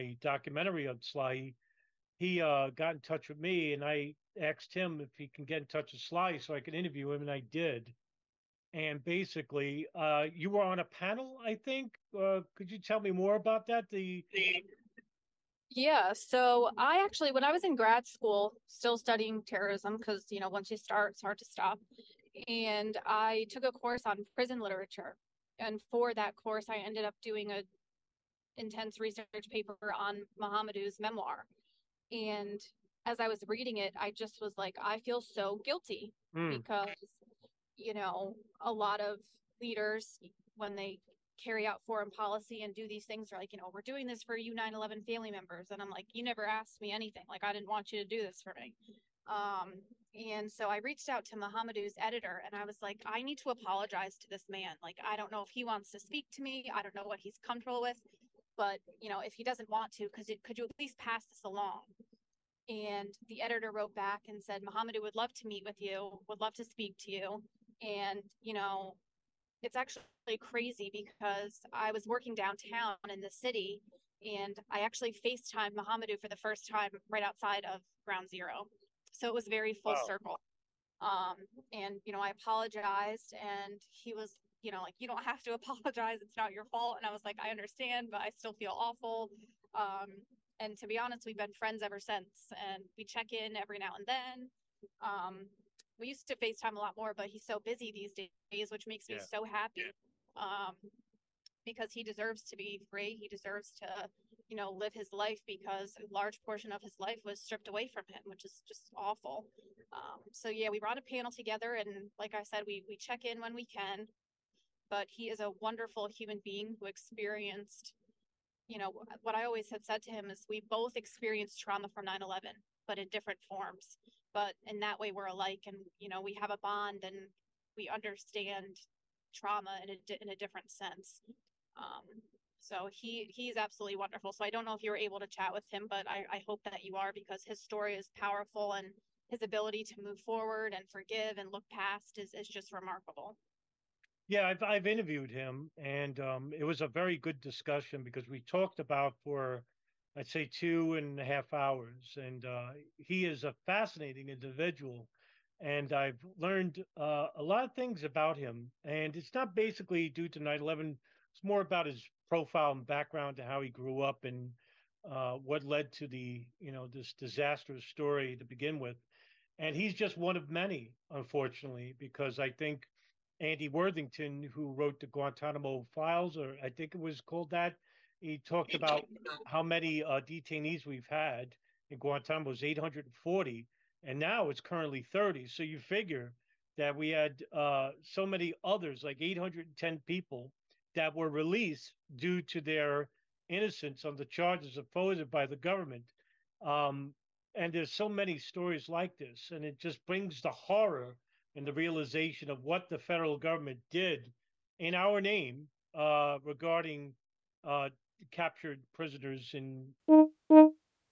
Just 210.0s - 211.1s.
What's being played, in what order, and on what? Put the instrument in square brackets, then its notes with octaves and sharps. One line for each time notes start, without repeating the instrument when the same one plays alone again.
[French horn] D#4
D#4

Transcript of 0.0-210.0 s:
a documentary of Slahi, he uh, got in touch with me, and I asked him if he can get in touch with Slahi so I could interview him, and I did. And basically, uh, you were on a panel, I think. Uh, could you tell me more about that? The yeah, so I actually, when I was in grad school, still studying terrorism, because you know, once you start, it's hard to stop and I took a course on prison literature. And for that course, I ended up doing a intense research paper on Mohamedou's memoir. And as I was reading it, I just was like, I feel so guilty mm. because, you know, a lot of leaders, when they carry out foreign policy and do these things, are like, you know, we're doing this for you 9 11 family members. And I'm like, you never asked me anything. Like, I didn't want you to do this for me. Um, and so I reached out to Mohamedou's editor and I was like, I need to apologize to this man. Like, I don't know if he wants to speak to me. I don't know what he's comfortable with, but you know, if he doesn't want to, because could you at least pass this along? And the editor wrote back and said, Mohamedou would love to meet with you, would love to speak to you. And, you know, it's actually crazy because I was working downtown in the city and I actually FaceTimed Mohamedou for the first time right outside of ground zero. So it was very full wow. circle. Um, and you know, I apologized, and he was, you know, like, you don't have to apologize. It's not your fault. And I was like, I understand, but I still feel awful. Um, and to be honest, we've been friends ever since, and we check in every now and then. Um, we used to FaceTime a lot more, but he's so busy these days, which makes me yeah. so happy. Um, because he deserves to be free. He deserves to, you know, live his life because a large portion of his life was stripped away from him, which is just awful. Um, so yeah, we brought a panel together, and like I said, we we check in when we can. But he is a wonderful human being who experienced, you know, what I always had said to him is we both experienced trauma from 9/11, but in different forms. But in that way, we're alike, and you know, we have a bond, and we understand trauma in a, in a different sense. Um, so he he's absolutely wonderful. So I don't know if you were able to chat with him, but I, I hope that you are because his story is powerful and his ability to move forward and forgive and look past is, is just remarkable. Yeah, I've I've interviewed him and um, it was a very good discussion because we talked about for I'd say two and a half hours, and uh, he is a fascinating individual, and I've learned uh, a lot of things about him. And it's not basically due to 9/11 it's more about his profile and background to how he grew up and uh, what led to the you know this disastrous story to begin with. And he's just one of many, unfortunately, because I think Andy Worthington, who wrote the Guantanamo Files, or I think it was called that, he talked about how many uh, detainees we've had in Guantanamo was 840, and now it's currently 30. So you figure that we had uh, so many others, like 810 people that were released due to their innocence on the charges opposed by the government. Um, and there's so many stories like this, and it just brings the horror and the realization of what the federal government did in our name uh, regarding uh, captured prisoners in